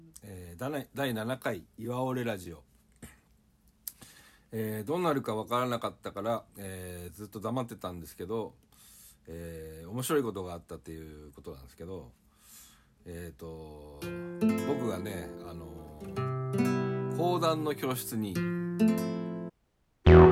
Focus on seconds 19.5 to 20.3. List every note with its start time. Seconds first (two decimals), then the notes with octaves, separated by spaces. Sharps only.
20.06 E2 F#4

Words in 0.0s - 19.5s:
えー、第7回岩折れラジオ、えー、どうなるかわからなかったから、えー、ずっと黙ってたんですけど、えー、面白いことがあったっていうことなんですけどえっ、ー、と僕がねあの講談の教室に通